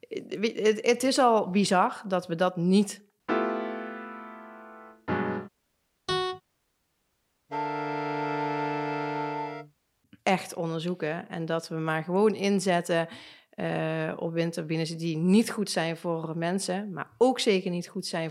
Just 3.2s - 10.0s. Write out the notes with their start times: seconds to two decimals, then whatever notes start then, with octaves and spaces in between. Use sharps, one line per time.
3.28 A3 B3 E4 F4 G4 A4
5.08 G2 B2 F#3 G#3
6.09 F#4
7.51 D3 A#4 E5 F5 A5